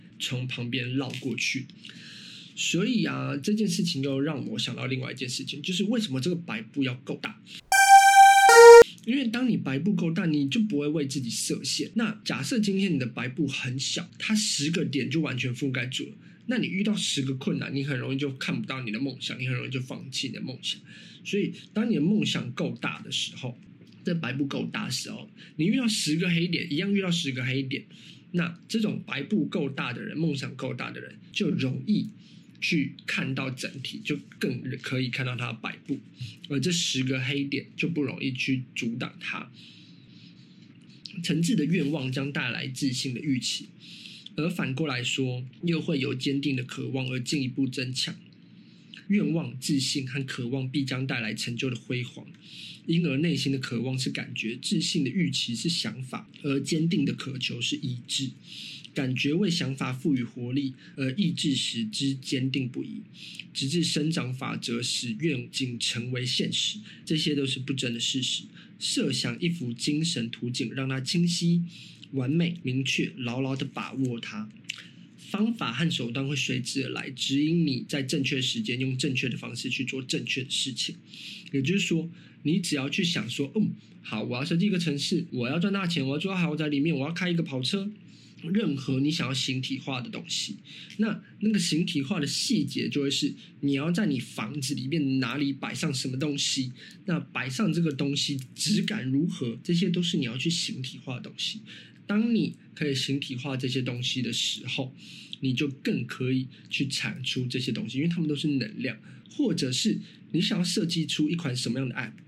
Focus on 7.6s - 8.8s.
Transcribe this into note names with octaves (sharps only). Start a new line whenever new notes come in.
G5
A#4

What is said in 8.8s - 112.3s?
因为当你白布够大，你就不会为自己设限。那假设今天你的白布很小，它十个点就完全覆盖住了，那你遇到十个困难，你很容易就看不到你的梦想，你很容易就放弃你的梦想。所以，当你的梦想够大的时候，这白布够大的时候，你遇到十个黑点，一样遇到十个黑点。那这种白布够大的人，梦想够大的人，就容易去看到整体，就更可以看到他的白布，而这十个黑点就不容易去阻挡他。诚挚的愿望将带来自信的预期，而反过来说，又会有坚定的渴望而进一步增强。愿望、自信和渴望必将带来成就的辉煌。因而，内心的渴望是感觉，自信的预期是想法，而坚定的渴求是意志。感觉为想法赋予活力，而意志使之坚定不移，直至生长法则使愿景成为现实。这些都是不争的事实。设想一幅精神图景，让它清晰、完美、明确，牢牢地把握它。方法和手段会随之而来，指引你在正确时间用正确的方式去做正确的事情。也就是说，你只要去想说，嗯，好，我要设计一个城市，我要赚大钱，我要住豪宅里面，我要开一个跑车，任何你想要形体化的东西，那那个形体化的细节就会是你要在你房子里面哪里摆上什么东西，那摆上这个东西质感如何，这些都是你要去形体化的东西。当你可以形体化这些东西的时候，你就更可以去产出这些东西，因为它们都是能量，或者是 你想要设计出一款什么样的 App，